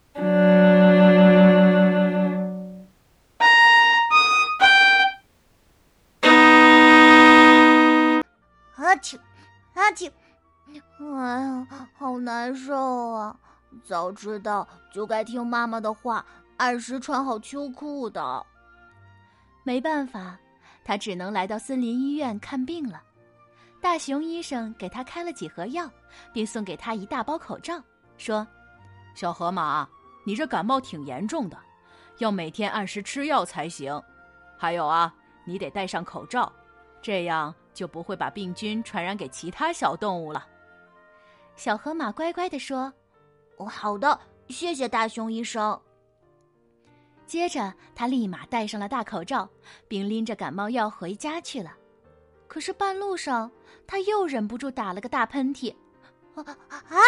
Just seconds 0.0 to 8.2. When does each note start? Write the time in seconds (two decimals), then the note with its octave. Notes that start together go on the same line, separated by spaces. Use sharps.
0.21 F#3 D4
3.41 A#5
4.11 D#6
4.60 G5
6.23 B3 D#4